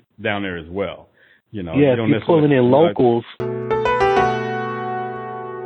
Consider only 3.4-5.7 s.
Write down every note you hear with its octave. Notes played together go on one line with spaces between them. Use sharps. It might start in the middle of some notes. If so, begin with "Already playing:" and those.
Already playing: B2 A3
A4
B4
G4
B2 A3 F#4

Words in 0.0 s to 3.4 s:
down there as well. You know, yeah, you if don't you're pulling in locals,